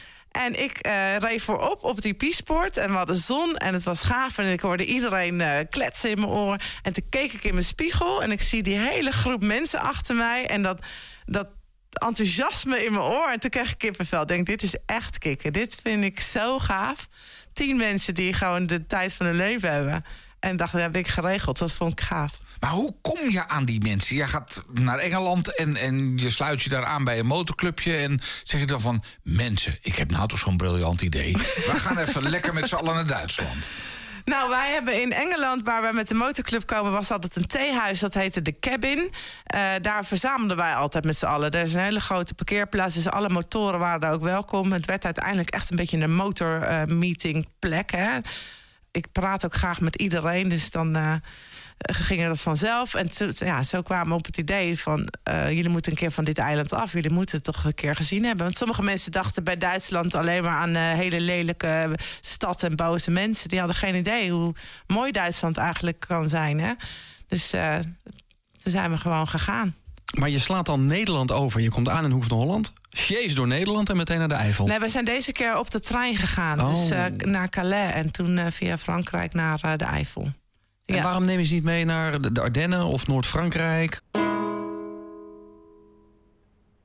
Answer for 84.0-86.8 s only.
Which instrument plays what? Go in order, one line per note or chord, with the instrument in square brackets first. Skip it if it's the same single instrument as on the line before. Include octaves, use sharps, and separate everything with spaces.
[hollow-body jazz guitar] G#3 E4